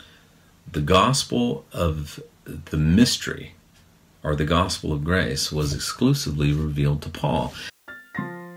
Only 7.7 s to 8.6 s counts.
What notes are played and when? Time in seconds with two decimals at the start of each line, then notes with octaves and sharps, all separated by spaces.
7.88 F6 A6
8.15 F3 C6 A6 A#6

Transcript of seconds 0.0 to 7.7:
The gospel of the mystery or the gospel of grace was exclusively revealed to Paul.